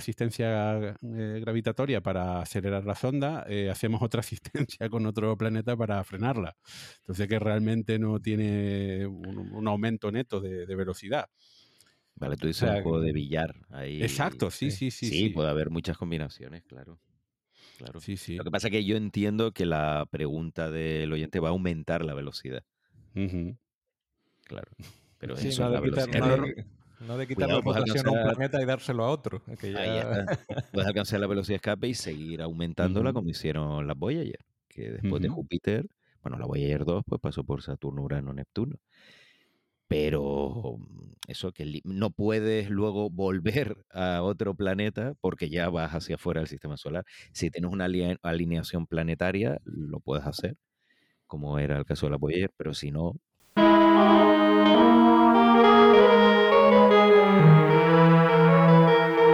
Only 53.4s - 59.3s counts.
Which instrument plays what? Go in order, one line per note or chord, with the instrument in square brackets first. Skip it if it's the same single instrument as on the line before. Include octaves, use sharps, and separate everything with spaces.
[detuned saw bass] G#3 [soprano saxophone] E4
[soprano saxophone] G4
E4
D#4
D#4
[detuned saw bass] A#3 [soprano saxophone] E4
[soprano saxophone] G4
A#4
G#4
[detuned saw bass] G#3 [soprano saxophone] A#4
[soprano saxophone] B4
A#4
C#5
B4
G#4
[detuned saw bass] G3 [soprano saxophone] G#4
[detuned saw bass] D#3
[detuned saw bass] E3 [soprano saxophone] A#4
[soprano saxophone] B4
B4
A#4
C#5
B4
A#4
A#4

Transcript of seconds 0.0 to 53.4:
asistencia eh, gravitatoria para acelerar la sonda, eh, hacemos otra asistencia con otro planeta para frenarla. Entonces que realmente no tiene un, un aumento neto de, de velocidad. Vale, tú dices O sea, un juego de billar ahí. Exacto, sí, sí, sí. Sí, puede haber muchas combinaciones, claro. Claro. Sí, sí. Lo que pasa es que yo entiendo que la pregunta del oyente va a aumentar la velocidad, claro. Pero Sí, eso no, es la de quitar, velocidad. no de- no de quitar Cuidado, la rotación a un planeta y dárselo a otro. que ya- Ahí está. Puedes alcanzar la velocidad de escape y seguir aumentándola como hicieron las Voyager, que después de. Júpiter, bueno, la Voyager 2 pues pasó por Saturno, Urano, Neptuno. Pero eso que no puedes luego volver a otro planeta porque ya vas hacia afuera del sistema solar. Si tienes una aline- alineación planetaria, lo puedes hacer, como era el caso de la Voyager, pero si no,